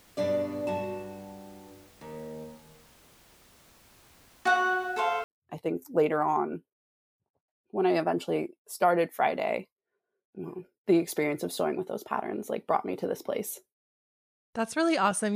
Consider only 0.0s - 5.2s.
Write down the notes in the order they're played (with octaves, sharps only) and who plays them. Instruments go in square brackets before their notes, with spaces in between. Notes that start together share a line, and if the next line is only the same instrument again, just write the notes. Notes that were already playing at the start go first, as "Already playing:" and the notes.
[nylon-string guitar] G2 B2 D4 D5
G2 F#4 A5
D#2
[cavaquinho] F#4 F#5
A4 C5 F5